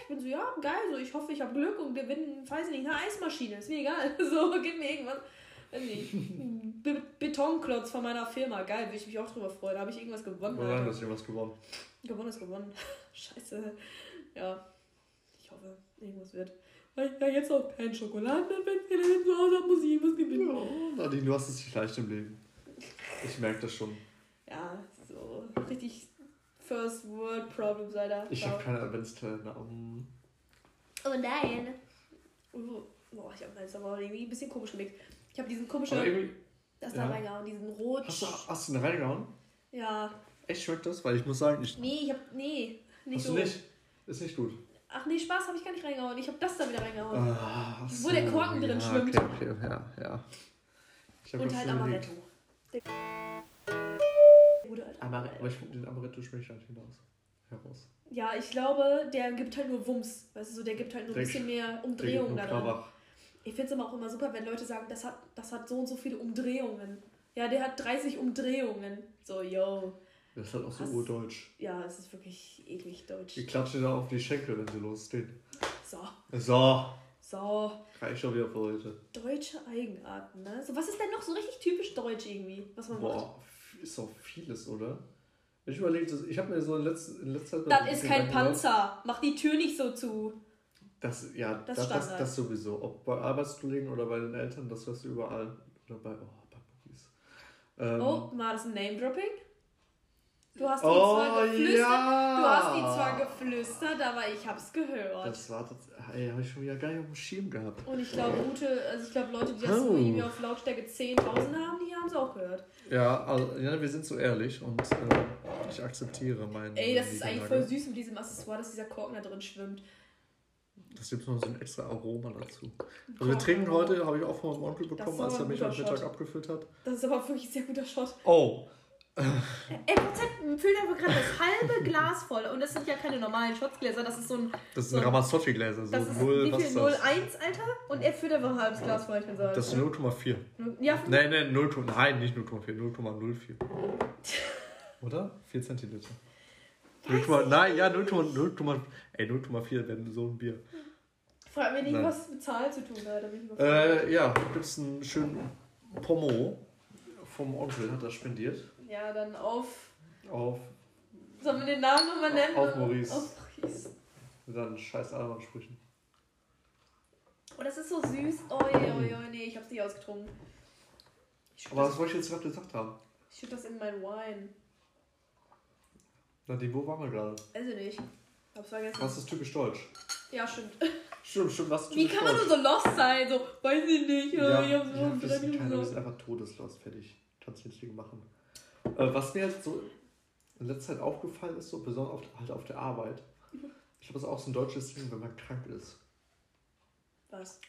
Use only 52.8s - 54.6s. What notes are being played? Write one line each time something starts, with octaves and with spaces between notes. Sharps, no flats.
E3 A3
E3 G#3
D5 D#5